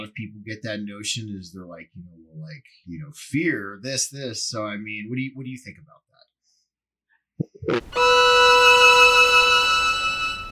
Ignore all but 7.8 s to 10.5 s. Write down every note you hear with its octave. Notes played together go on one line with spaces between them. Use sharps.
B4 E6 F#6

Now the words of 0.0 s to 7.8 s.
of people get that notion is they're like, you know, well, like, you know, fear, this, this. So I mean, what do you what do you think about that?